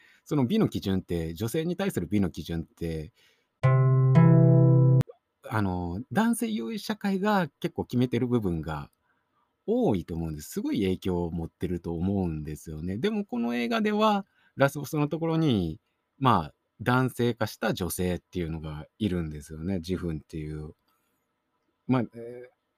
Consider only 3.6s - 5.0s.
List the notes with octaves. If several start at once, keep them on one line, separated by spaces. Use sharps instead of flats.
C3
E3